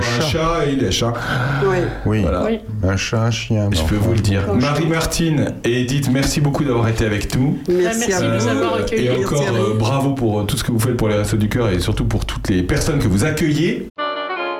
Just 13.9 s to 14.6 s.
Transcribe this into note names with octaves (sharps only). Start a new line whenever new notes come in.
F#2 D4
D4
F#4
D3 G#3 C#4 F4